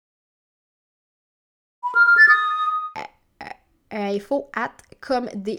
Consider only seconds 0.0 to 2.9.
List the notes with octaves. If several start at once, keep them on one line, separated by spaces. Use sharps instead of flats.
B5
F6
F6
A6
D#6